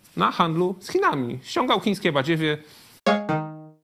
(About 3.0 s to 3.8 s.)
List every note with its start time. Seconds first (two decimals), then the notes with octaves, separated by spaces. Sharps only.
3.06 G#3 C#5 F5
3.29 D#3